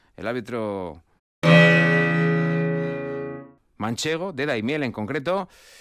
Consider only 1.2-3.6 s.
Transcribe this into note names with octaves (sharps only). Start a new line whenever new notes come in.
E2 C#3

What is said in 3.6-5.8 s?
manchego, de Daimiel en concreto.